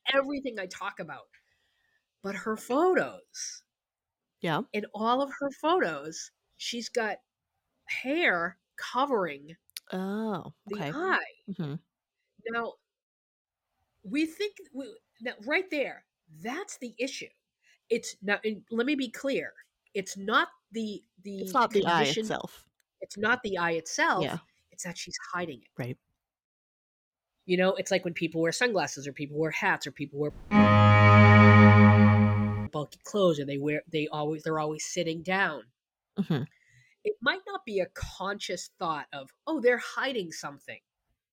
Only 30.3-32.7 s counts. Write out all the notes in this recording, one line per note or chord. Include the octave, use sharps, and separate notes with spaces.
G#2 G#3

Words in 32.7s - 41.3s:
bulky clothes or they wear they always they're always sitting down. hmm It might not be a conscious thought of, oh, they're hiding something.